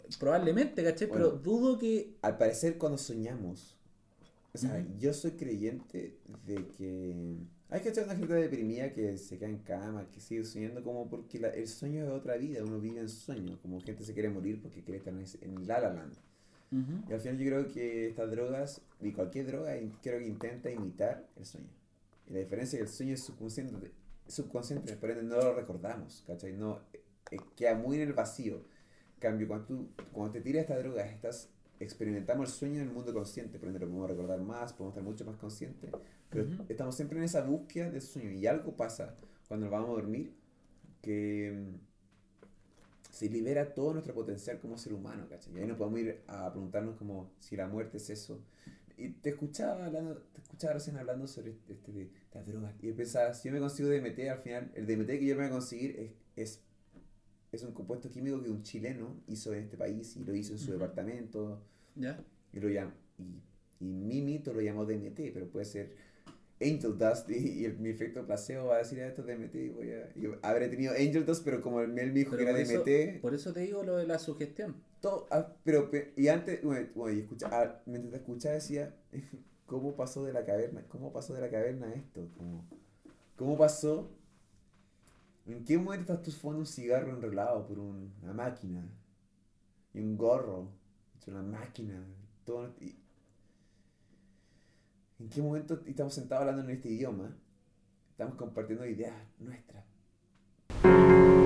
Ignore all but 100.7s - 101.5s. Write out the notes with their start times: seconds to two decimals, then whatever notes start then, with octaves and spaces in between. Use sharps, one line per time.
100.84 F#2 C#3 F3 F#4
101.10 F#4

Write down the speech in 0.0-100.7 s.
Probablemente, ¿cachai? Pero dudo que. Al parecer, cuando soñamos, o sea, yo soy creyente de que hay que echar una gente deprimida que se queda en cama, que sigue soñando, como porque la- el sueño es otra vida, uno vive en sueño, como gente se quiere morir porque quiere estar en, La La Land. Ujú. Y al final yo creo que estas drogas, y cualquier droga, creo que intenta imitar el sueño. Y la diferencia es que el sueño es subconsciente, subconsciente por ende no lo recordamos, ¿cachai? No, eh, queda muy en el vacío. En cambio, cuando, tú, cuando te tiras esta droga, estás, experimentamos el sueño en el mundo consciente, por ende lo podemos recordar más, podemos estar mucho más conscientes, pero Ujú. estamos siempre en esa búsqueda del sueño. Y algo pasa cuando nos vamos a dormir, que mm, se libera todo nuestro potencial como ser humano, ¿cachai? Y ahí nos podemos ir a preguntarnos como si la muerte es eso. Y te escuchaba hablando, te escuchaba recién hablando sobre este de las drogas. Y pensaba, si yo me consigo DMT, al final, el DMT que yo me voy a conseguir es, es, es un compuesto químico que un chileno hizo en este país y lo hizo en su Ujú. departamento. ¿Ya? Y lo llam- y, y mi mito lo llamó DMT, pero puede ser Angel Dust y, y el, mi efecto placebo va a decir "Ah, esto es DMT y voy a... y habré tenido Angel Dust, pero como él me dijo Pero que era por, eso, DMT... por eso te digo lo de la sugestión. Todo, ah, pero, pe- y antes, bueno, bueno, y escucha, ah, mientras te escuchaba decía, ¿cómo pasó de la caverna? ¿Cómo pasó de la caverna esto? ¿Cómo, cómo pasó? ¿En qué momento estás tú fumando un cigarro enrolado por un- una máquina? Y un gorro, hecho una máquina, todo, y- ¿En qué momento estamos sentados hablando en este idioma? Estamos compartiendo ideas nuestras.